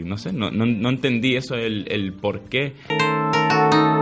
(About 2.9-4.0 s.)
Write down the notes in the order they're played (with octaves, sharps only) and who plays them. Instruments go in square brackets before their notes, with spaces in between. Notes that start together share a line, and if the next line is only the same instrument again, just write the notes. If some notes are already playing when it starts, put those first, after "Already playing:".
Already playing: [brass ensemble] D#3 A3 C#4 A4 [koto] A#4
[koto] C5
A#4
F#4
D#4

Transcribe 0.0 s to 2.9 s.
no sé, no, no, no entendí eso, el, por qué